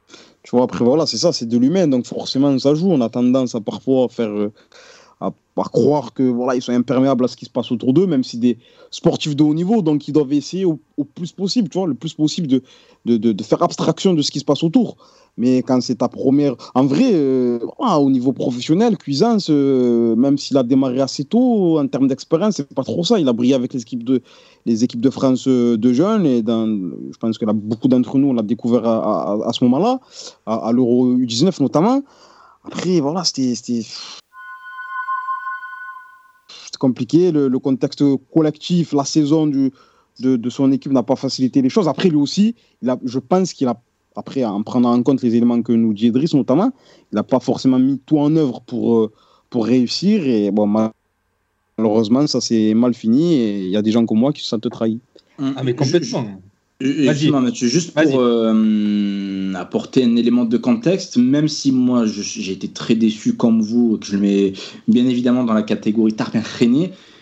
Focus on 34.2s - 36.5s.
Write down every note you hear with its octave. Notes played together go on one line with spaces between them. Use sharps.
C6 F#6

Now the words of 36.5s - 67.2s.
compliqué. Le, le contexte collectif, la saison du, de, de son équipe n'a pas facilité les choses. Après, lui aussi, il a, je pense qu'il a, après, en prenant en compte les éléments que nous dit Idriss notamment, il n'a pas forcément mis tout en œuvre pour, euh, pour réussir. Et bon, malheureusement, ça s'est mal fini. Et il y a des gens comme moi qui se sentent trahis. Ah, mais complètement. Mathieu, juste Vas-y. pour euh, apporter un élément de contexte, même si moi je- j'ai été très déçu comme vous, que je le mets bien évidemment dans la catégorie Tarpin René,